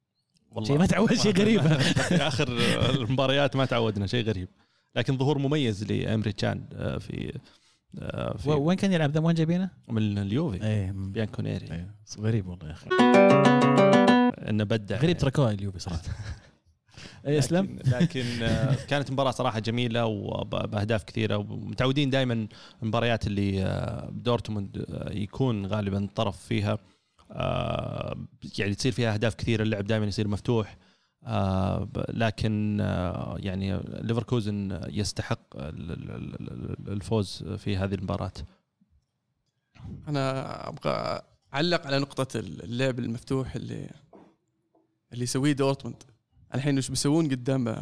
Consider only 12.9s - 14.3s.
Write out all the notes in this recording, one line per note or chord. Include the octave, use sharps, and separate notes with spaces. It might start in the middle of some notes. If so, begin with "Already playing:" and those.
Already playing: F#4
B3
G3
C#3
B3
C#3
G3
B3
B3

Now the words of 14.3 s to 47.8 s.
انه بدع غريب تركوها اليوفي صراحة. اي أسلم. لكن, آه، كانت مباراة صراحة جميلة وبأهداف كثيرة ومتعودين دائما المباريات اللي آه، دورتموند آه، يكون غالبا طرف فيها. آه، يعني تصير فيها أهداف كثيرة اللعب دائما يصير مفتوح. آه، لكن آه، يعني ليفركوزن يستحق ال- ال- ال- ال- الفوز في هذه المباراة. أنا أبغى أعلق على نقطة اللعب المفتوح اللي اللي يسويه دورتموند الحين وش بيسوون قدام